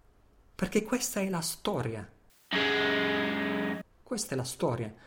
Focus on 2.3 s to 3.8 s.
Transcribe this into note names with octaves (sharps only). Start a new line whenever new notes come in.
F#2 G#3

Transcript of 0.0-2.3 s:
Perché questa è la storia.